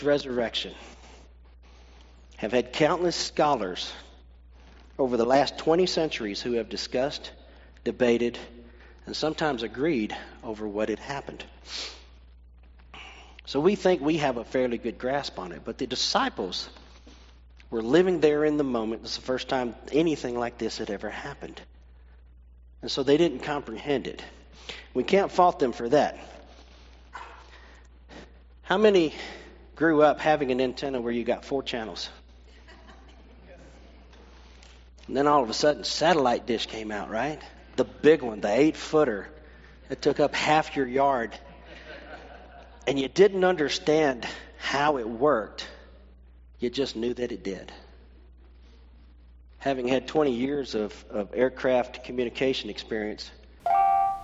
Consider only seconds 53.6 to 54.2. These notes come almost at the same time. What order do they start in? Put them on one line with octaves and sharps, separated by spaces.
F5 G5 D6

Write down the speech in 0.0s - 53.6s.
resurrection, have had countless scholars over the last 20 centuries who have discussed, debated, and sometimes agreed over what had happened. So we think we have a fairly good grasp on it, but the disciples were living there in the moment. It's the first time anything like this had ever happened. And so they didn't comprehend it. We can't fault them for that. How many grew up having an antenna where you got four channels? And then all of a sudden, satellite dish came out, right? The big one, the eight footer that took up half your yard. And you didn't understand how it worked, you just knew that it did. Having had 20 years of, of aircraft communication experience,